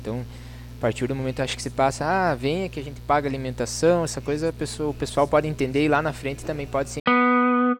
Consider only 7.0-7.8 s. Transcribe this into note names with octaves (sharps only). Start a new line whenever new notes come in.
B3